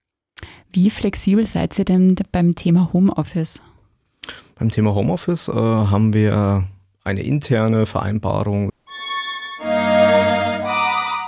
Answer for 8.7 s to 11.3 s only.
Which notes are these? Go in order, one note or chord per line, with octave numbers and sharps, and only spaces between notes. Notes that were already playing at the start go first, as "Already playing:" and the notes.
C#6 A6
G2 A#3 D#4 D#5 F5 G#6
F#5 A#5 B5 D6 D#6